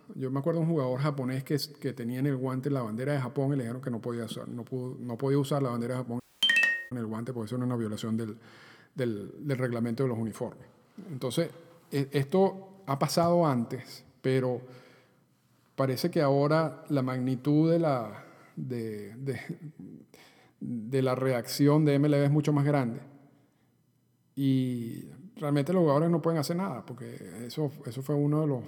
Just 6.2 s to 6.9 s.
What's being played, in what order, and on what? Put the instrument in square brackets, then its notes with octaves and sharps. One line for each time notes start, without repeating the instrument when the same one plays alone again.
[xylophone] G7
A#6
E7
A#6